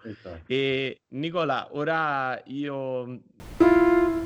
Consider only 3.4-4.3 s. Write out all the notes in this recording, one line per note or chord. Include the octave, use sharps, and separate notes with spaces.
E4 F4